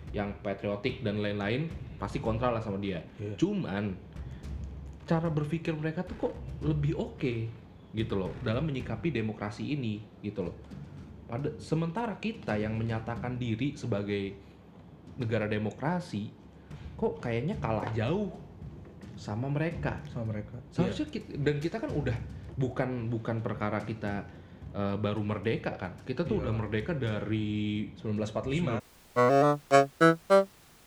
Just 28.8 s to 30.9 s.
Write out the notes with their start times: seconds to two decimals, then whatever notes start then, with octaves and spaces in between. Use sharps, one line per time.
29.16 B2
29.29 C#3
29.43 D3
29.71 C#3
30.01 E3
30.30 G3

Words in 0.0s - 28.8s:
yang patriotik dan lain-lain pasti kontra lah sama dia. Iya. Cuman cara berpikir mereka tuh kok lebih oke gitu loh dalam menyikapi demokrasi ini gitu loh. Pada sementara kita yang menyatakan diri sebagai negara demokrasi kok kayaknya kalah jauh sama mereka. Sama mereka. Seharusnya kita, dan kita kan udah bukan bukan perkara kita eh, baru merdeka kan. Kita tuh Iya. udah merdeka dari 1945.